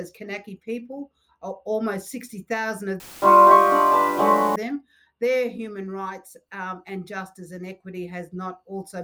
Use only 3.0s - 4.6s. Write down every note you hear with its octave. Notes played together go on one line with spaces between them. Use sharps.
G3 F4 F#4
G4 D#5 C#6
D4 D5
B4 A5
F#3 G#3 A3 F#4